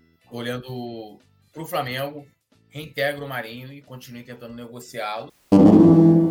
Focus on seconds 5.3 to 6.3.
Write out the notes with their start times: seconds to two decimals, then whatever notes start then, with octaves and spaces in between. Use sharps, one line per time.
5.51 G2
5.58 F2
5.65 G#2
5.72 F2
5.78 E3